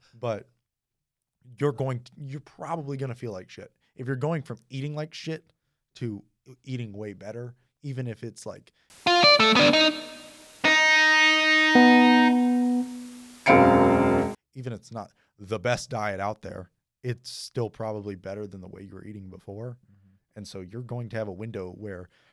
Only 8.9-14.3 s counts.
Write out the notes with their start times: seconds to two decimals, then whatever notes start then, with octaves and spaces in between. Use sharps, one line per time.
9.07 F4
9.24 D5
9.40 A3
9.56 B3 D4
9.73 D#4
10.65 D#4
11.75 B3
13.46 E1 F#2 C4 F5 C#7 D7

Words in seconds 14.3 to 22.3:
even if it's not the best diet out there, it's still probably better than the way you were eating before. Mhm. And so you're going to have a window where